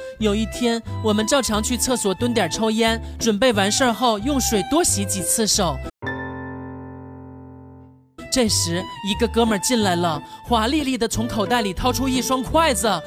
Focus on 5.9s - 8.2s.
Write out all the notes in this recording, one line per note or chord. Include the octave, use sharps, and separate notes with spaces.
F1 A6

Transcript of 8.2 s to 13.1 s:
这时，一个哥们儿进来了，华丽丽的从口袋里掏出一双筷子，